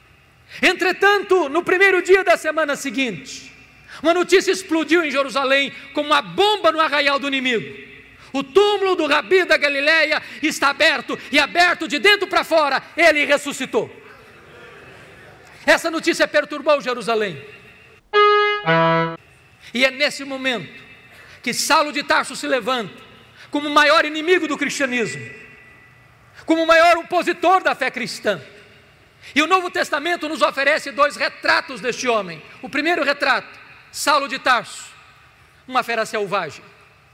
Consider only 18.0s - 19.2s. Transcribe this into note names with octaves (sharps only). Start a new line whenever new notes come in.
G#4
E3